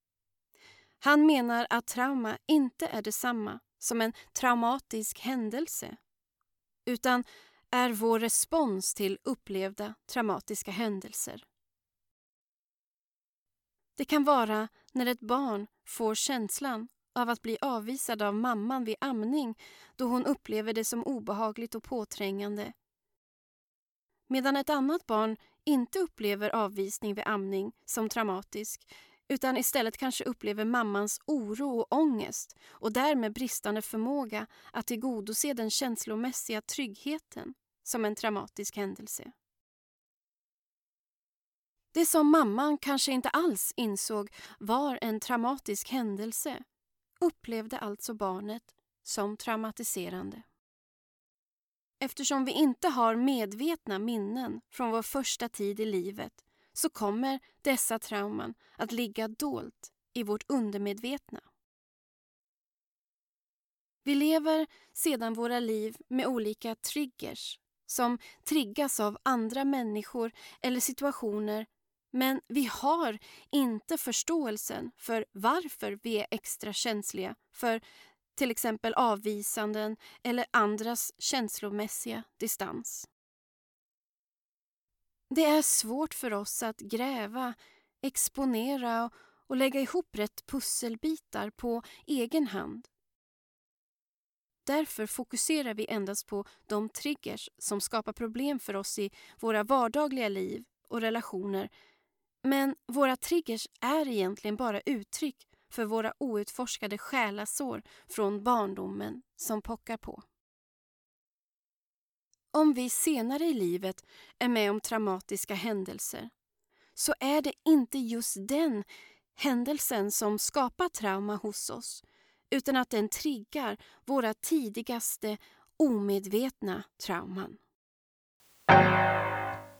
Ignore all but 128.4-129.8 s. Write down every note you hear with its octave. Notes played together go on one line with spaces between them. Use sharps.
G#1 F#3 G5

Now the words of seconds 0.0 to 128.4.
Han menar att trauma inte är detsamma som en traumatisk händelse utan är vår respons till upplevda traumatiska händelser. Det kan vara när ett barn får känslan av att bli avvisad av mamman vid amning då hon upplever det som obehagligt och påträngande. Medan ett annat barn inte upplever avvisning vid amning som traumatisk utan istället kanske upplever mammans oro och ångest och därmed bristande förmåga att tillgodose den känslomässiga tryggheten som en traumatisk händelse. Det som mamman kanske inte alls insåg var en traumatisk händelse upplevde alltså barnet som traumatiserande. Eftersom vi inte har medvetna minnen från vår första tid i livet så kommer dessa trauman att ligga dolt i vårt undermedvetna. Vi lever sedan våra liv med olika triggers som triggas av andra människor eller situationer men vi har inte förståelsen för varför vi är extra känsliga för till exempel avvisanden eller andras känslomässiga distans. Det är svårt för oss att gräva, exponera och lägga ihop rätt pusselbitar på egen hand. Därför fokuserar vi endast på de triggers som skapar problem för oss i våra vardagliga liv och relationer. Men våra triggers är egentligen bara uttryck för våra outforskade själasår från barndomen som pockar på. Om vi senare i livet är med om traumatiska händelser så är det inte just den händelsen som skapar trauma hos oss utan att den triggar våra tidigaste omedvetna trauman.